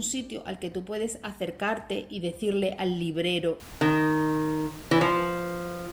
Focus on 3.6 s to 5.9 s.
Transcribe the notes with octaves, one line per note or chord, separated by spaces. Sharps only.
D#3
E3
F3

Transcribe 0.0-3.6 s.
sitio al que tú puedes acercarte y decirle al librero